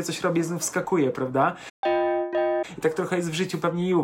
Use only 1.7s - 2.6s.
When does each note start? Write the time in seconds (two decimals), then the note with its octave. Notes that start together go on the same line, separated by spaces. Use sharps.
1.83 F4 D#5 G5
2.33 F4 D#5 G5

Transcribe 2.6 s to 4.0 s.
I tak trochę jest w życiu pewnie i u